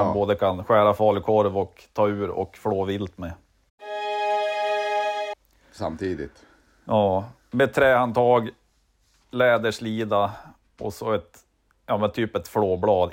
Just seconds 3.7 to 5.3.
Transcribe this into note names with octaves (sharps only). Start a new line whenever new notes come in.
G#4 D#5 G#5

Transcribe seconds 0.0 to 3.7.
man både kan skära falukorv och ta ur och flå vilt med.